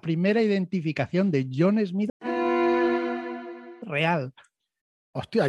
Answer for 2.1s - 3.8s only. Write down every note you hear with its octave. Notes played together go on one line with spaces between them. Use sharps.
B3 F4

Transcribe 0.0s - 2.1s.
primera identificación de John Smith